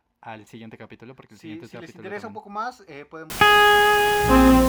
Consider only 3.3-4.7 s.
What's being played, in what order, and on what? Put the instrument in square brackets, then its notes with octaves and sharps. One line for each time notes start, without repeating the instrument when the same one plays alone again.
[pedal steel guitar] G#4
[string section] A#1 C4